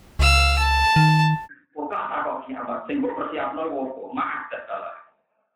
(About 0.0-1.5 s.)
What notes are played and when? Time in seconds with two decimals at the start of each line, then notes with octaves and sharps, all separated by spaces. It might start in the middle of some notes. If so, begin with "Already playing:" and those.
0.19 C#2 F5 E6
0.59 A5
0.96 D#3